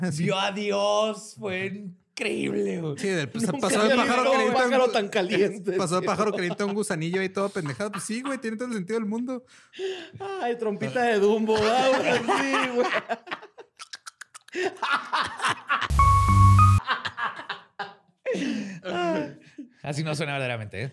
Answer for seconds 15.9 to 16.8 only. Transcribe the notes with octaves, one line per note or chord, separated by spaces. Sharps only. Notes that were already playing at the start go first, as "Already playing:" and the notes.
Already playing: C#2
G1 C#6
G2 C#6
D#6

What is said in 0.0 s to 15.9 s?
Así. Vio a Dios, fue increíble, güey. Sí, del, Nunca pasó de pájaro caliente. un pájaro tan caliente. Pasó de pájaro caliente a un gusanillo ahí todo pendejado. Pues sí, güey, tiene todo el sentido del mundo. Ay, trompita de Dumbo. ah, güey, sí, güey.